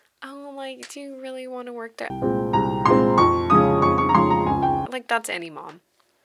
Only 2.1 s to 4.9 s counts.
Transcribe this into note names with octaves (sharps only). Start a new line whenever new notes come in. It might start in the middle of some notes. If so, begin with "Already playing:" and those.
Already playing: C2 G5
A#2 G#3 C4
C2 A#5
A#2 G#3 C4 C6
F2 C#6
C#3 F3 G#3 C#4 D#6
F2 C#6
C#6
A#5
C#3 F3 G#3 C#4 C6
A#5
C#2 G#5
G5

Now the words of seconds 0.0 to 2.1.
Oh, like, do you really want to work there?